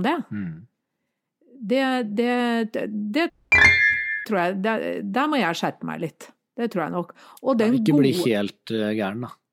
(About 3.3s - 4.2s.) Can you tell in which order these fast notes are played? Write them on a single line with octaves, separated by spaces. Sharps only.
D7 B6 G#6 A6 C7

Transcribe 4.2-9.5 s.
tror jeg det, Der må jeg skjerpe meg litt. Det tror jeg nok. Og den Ikke gode bli helt eh, gæren, da.